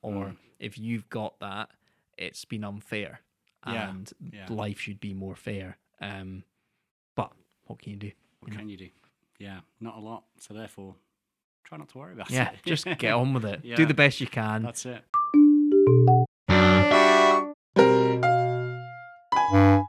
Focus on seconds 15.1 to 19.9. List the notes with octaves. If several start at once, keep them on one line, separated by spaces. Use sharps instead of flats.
D6
D4
G4
B2
F#5
F#2 D4
G3 F#4 E5 C#6
B2 G3 C4 A#4
F5
G#5 B5
G2